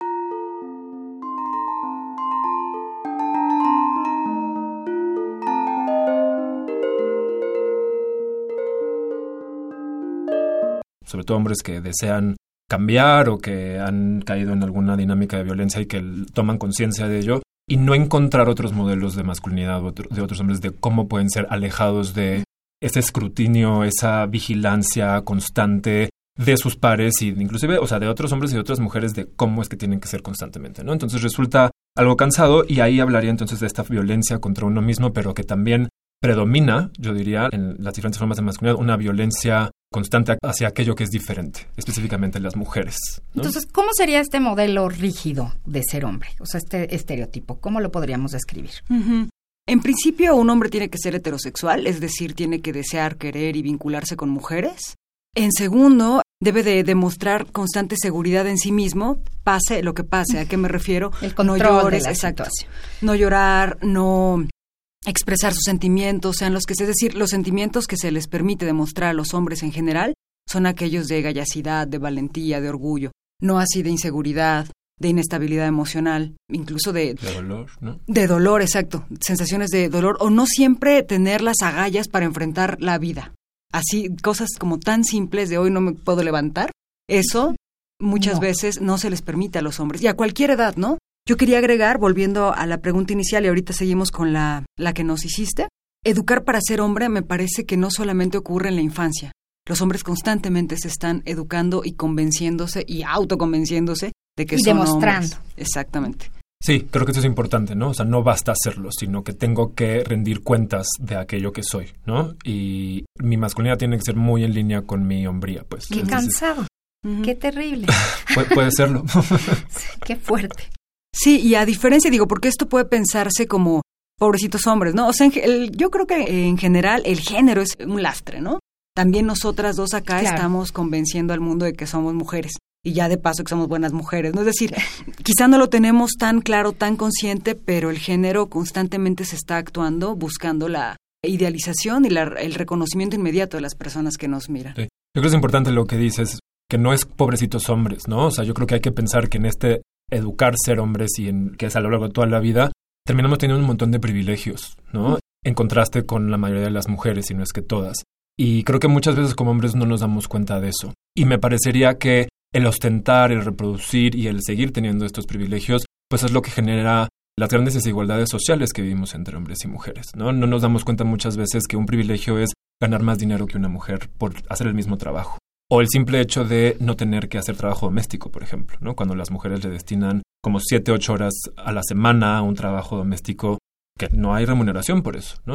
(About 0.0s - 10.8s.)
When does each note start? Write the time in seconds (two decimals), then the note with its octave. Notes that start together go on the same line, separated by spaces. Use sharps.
0.01 F4 A#5
0.31 A4
0.62 C4
0.93 C4
1.22 D#4 C6
1.38 A#5
1.46 C6
1.53 A4 A#5
1.68 A5
1.83 C4
2.14 C4 C6
2.31 A#5
2.44 F4 A5
2.74 A4
3.05 D4 G5
3.19 A5
3.34 D4 A#5
3.50 A5
3.60 C6
3.65 C4 A#5
3.96 D#4
4.05 A#5
4.26 A3
4.56 A3
4.87 F4
5.17 A4
5.42 A#5
5.47 C4 A5
5.67 G5
5.77 C4
5.88 D#5
6.07 C4 C5
6.38 D#4
6.68 G4 A#4
6.83 C5
6.99 A3 A#4
7.29 F4 A#4
7.42 C5
7.55 A4 A#4
7.89 A#3
8.20 A#3
8.50 A4 A#4
8.58 C5
8.67 A#4
8.81 D4
9.11 A4 C5
9.41 D4
9.71 D4
10.02 F4
10.28 D#5
10.31 A4 D5
10.62 A#3